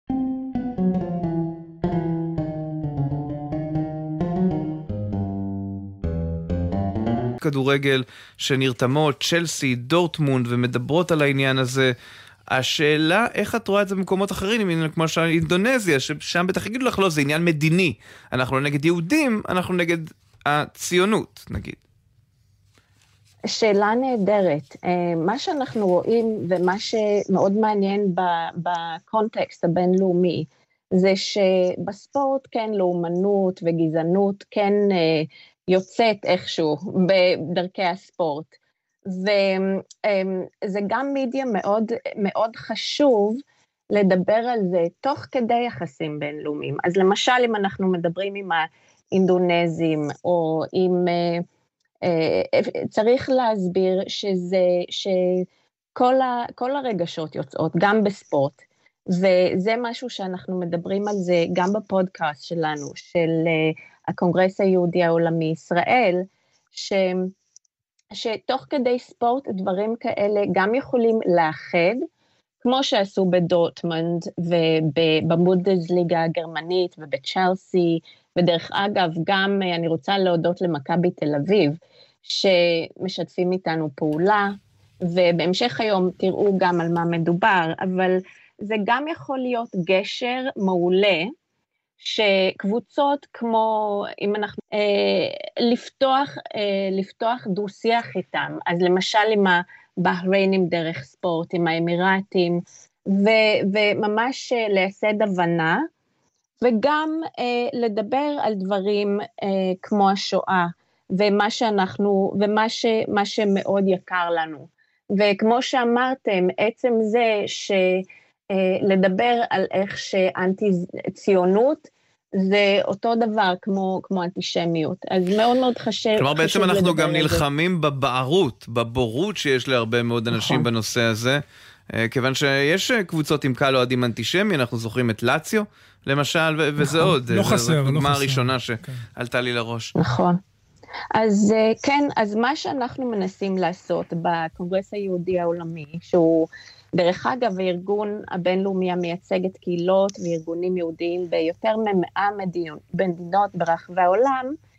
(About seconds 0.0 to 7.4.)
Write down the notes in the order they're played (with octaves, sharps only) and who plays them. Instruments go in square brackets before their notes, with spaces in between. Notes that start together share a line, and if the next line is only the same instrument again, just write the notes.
[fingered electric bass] C4
B3
F#3
F#3
F3
E3
F3
E3
D#3
D3
C#3
D3
D3
D#3
D#3
F3
F#3
D#3
G#2
G2
E2
F2
G2
A2
A#2
B2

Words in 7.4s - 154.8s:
כדורגל שנרתמות, צ'לסי, דורטמונד, ומדברות על העניין הזה. השאלה, איך את רואה את זה במקומות אחרים, כמו למשל אינדונזיה, ששם בטח יגידו לך, לא, זה עניין מדיני. אנחנו לא נגד יהודים, אנחנו נגד הציונות, נגיד. שאלה נהדרת. אה, מה שאנחנו רואים ומה שמאוד מעניין בקונטקסט הבינלאומי, זה שבספורט כן לאומנות וגזענות כן אה, יוצאת איכשהו בדרכי הספורט. וזה גם מדיה מאוד, מאוד חשוב לדבר על זה תוך כדי יחסים בינלאומיים. אז למשל, אם אנחנו מדברים עם האינדונזים או עם... אה, צריך להסביר שזה, שכל הרגשות יוצאות, גם בספורט, וזה משהו שאנחנו מדברים על זה גם בפודקאסט שלנו, של הקונגרס היהודי העולמי ישראל, ש... שתוך כדי ספורט דברים כאלה גם יכולים לאחד, כמו שעשו בדורטמונד ובבונדסליגה הגרמנית ובצ'לסי, ודרך אגב, גם אני רוצה להודות למכבי תל אביב, שמשתפים איתנו פעולה, ובהמשך היום תראו גם על מה מדובר, אבל זה גם יכול להיות גשר מעולה, שקבוצות כמו, אם אנחנו, אה, לפתוח, אה, לפתוח דו-שיח איתם, אז למשל עם הבהריינים דרך ספורט, עם האמירתים, ו, וממש אה, לייסד הבנה, וגם אה, לדבר על דברים אה, כמו השואה, ומה שאנחנו, ומה ש, שמאוד יקר לנו. וכמו שאמרתם, עצם זה שלדבר אה, על איך שאנטי ציונות, זה אותו דבר כמו, כמו אנטישמיות, אז מאוד מאוד חשוב כלומר בעצם אנחנו גם נלחמים בבערות, בבורות שיש להרבה מאוד אנשים נכון. בנושא הזה, אה, כיוון שיש קבוצות עם קהל אוהדים אנטישמי, אנחנו זוכרים את לאציו למשל, וזה נכון. עוד, לא חסר, לא חסר. זו הדוגמה הראשונה שעלתה לי לראש. נכון. אז אה, כן, אז מה שאנחנו מנסים לעשות בקונגרס היהודי העולמי, שהוא דרך אגב הארגון הבינלאומי המייצג את קהילות וארגונים יהודיים ביותר ממאה מדינות ברחבי העולם,